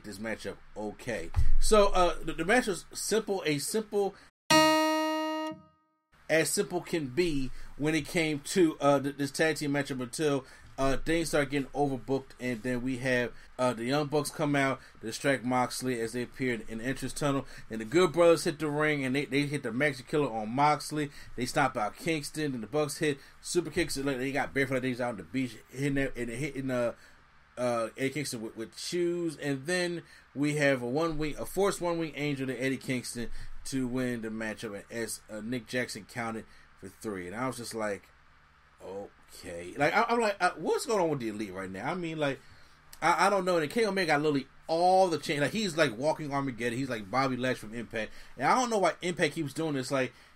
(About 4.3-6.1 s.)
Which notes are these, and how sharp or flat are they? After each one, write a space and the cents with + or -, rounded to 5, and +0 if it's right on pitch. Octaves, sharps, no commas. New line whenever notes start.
D#4 +10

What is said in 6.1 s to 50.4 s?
as simple can be when it came to uh, this tag team matchup until uh, things start getting overbooked, and then we have uh, the Young Bucks come out to distract Moxley as they appear in the entrance tunnel, and the Good Brothers hit the ring, and they, they hit the Magic Killer on Moxley. They stop out Kingston, and the Bucks hit super kicks. They got barefoot days out on the beach, hitting that, and hitting uh, uh, Eddie Kingston with, with shoes, and then we have a one wing, a forced one wing angel to Eddie Kingston to win the matchup as uh, Nick Jackson counted for three, and I was just like, okay, like I, am like, uh, what's going on with the elite right now? I mean, like, I, I don't know. And Kenny Omega got literally all the change. Like he's like walking Armageddon. He's like Bobby Lash from Impact, and I don't know why Impact keeps doing this. Like